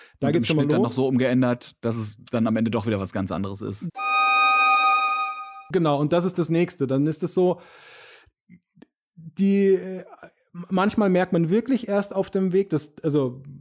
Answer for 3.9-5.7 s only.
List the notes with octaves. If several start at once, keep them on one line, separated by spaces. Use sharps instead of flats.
G5 D#6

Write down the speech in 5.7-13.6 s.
Genau, und das ist das nächste. Dann ist es so, die äh, manchmal merkt man wirklich erst auf dem Weg, dass, also